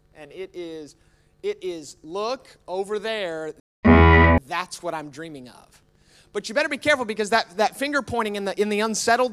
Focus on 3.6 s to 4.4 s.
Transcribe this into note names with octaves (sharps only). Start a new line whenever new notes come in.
E2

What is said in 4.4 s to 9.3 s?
That's what I'm dreaming of. But you better be careful because that, that finger pointing in the, in the unsettled